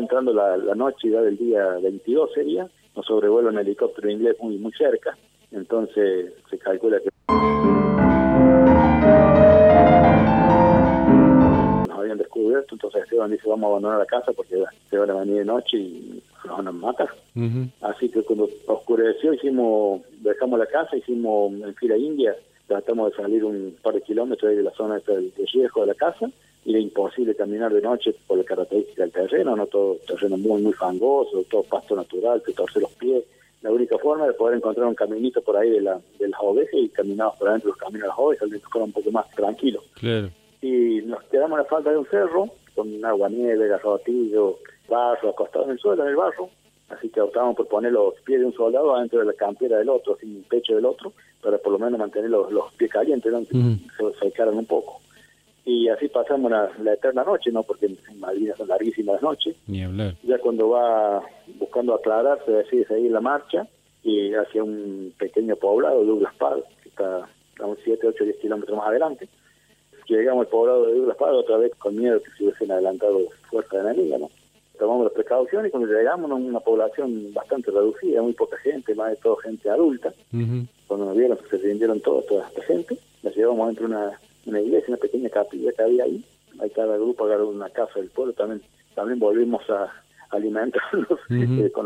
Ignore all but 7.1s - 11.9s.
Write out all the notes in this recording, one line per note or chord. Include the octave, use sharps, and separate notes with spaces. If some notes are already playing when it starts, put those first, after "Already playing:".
D2 C6
D3 G3
C2
C3 F3
D#2 A#5
G5
D3 G3 D#5
D5
F1 D#5
D#5
D#2 D3 F3 F5
F5
A1 G5
A5
A2 F3
A#5
C2
C3 D#3 G3
G1 A5